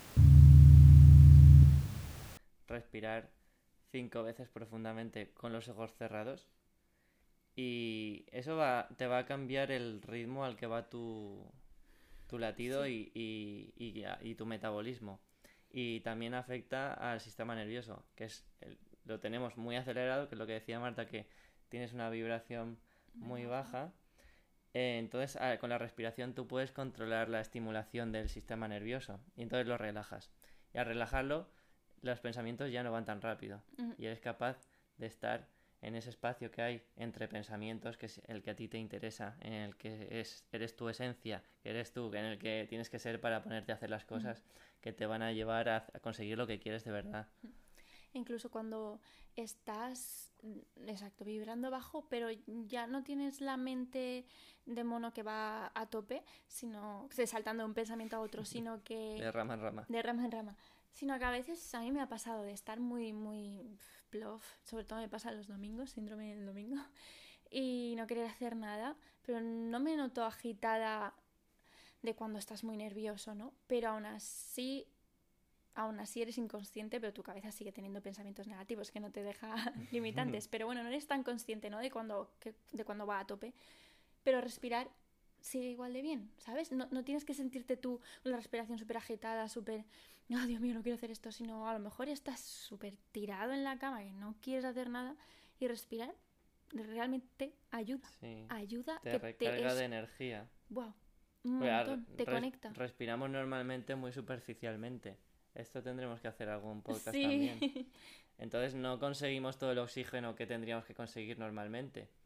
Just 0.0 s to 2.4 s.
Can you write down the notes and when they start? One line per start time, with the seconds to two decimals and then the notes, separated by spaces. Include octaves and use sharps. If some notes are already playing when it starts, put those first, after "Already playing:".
0.17 D#2 G#2 C#3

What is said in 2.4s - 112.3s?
respirar cinco veces profundamente con los ojos cerrados y eso va, te va a cambiar el ritmo al que va tu, tu latido y, y, tu metabolismo. Y también afecta al sistema nervioso, que es lo tenemos muy acelerado, que es lo que decía Marta, que tienes una vibración muy baja. Eh, entonces, con la respiración tú puedes controlar la estimulación del sistema nervioso y entonces lo relajas. Y al relajarlo, los pensamientos ya no van tan rápido y eres capaz de estar en ese espacio que hay entre pensamientos, que es el que a ti te interesa, en el que es, eres tu esencia, que eres tú, en el que tienes que ser para ponerte a hacer las cosas que te van a llevar a, conseguir lo que quieres de verdad. Incluso cuando estás, exacto, vibrando bajo, pero ya no tienes la mente de mono que va a tope, sino saltando de un pensamiento a otro, sino que... De rama en rama. De rama en rama. Sino que a veces a mí me ha pasado de estar muy, muy sobre todo me pasa los domingos, síndrome del domingo, y no querer hacer nada, pero no me noto agitada de cuando estás muy nervioso, ¿no? Pero aún así, aún así eres inconsciente, pero tu cabeza sigue teniendo pensamientos negativos que no te deja limitantes. Pero bueno, no eres tan consciente, ¿no? De cuando, de cuando va a tope. Pero respirar sigue igual de bien, ¿sabes? No, no tienes que sentirte tú con la respiración súper agitada, súper, oh, Dios mío, no quiero hacer esto, sino a lo mejor estás súper tirado en la cama y no quieres hacer nada y respirar realmente ayuda. Ayuda. Te recarga de energía. Wow. Un montón. Te conecta. Respiramos normalmente muy superficialmente. Esto tendremos que hacer algún podcast también. Entonces no conseguimos todo el oxígeno que tendríamos que conseguir normalmente.